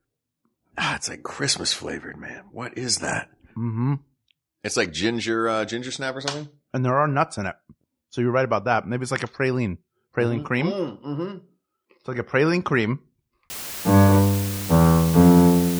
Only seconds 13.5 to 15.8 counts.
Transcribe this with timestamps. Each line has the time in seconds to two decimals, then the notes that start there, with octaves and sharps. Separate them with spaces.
13.86 G2
14.71 E2
15.14 F2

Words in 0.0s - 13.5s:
ah, it's like Christmas flavored, man. What is that? Mm-hmm. It's like ginger uh, ginger snap or something. And there are nuts in it. So you're right about that. Maybe it's like a praline, praline cream. Mm-hmm. It's like a praline cream.